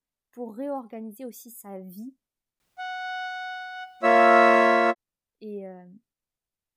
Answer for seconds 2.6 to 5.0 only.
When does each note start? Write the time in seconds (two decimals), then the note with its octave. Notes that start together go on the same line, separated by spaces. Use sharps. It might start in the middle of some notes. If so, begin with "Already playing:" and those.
2.78 F#5
4.03 A#3 F4 C#5 E5 E6